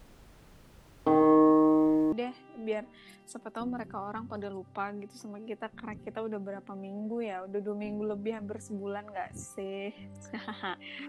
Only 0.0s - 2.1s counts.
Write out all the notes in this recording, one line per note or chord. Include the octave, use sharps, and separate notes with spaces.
D#3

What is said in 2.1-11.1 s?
deh biar siapa tahu mereka orang pada lupa gitu sama kita karena kita udah berapa minggu ya udah dua minggu lebih hampir sebulan nggak sih